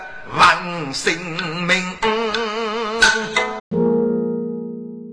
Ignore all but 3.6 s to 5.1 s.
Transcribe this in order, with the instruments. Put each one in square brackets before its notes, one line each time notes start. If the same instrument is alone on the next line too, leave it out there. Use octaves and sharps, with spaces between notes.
[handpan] F3 G#3 A#3 G#4 A#4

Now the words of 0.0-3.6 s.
万生命。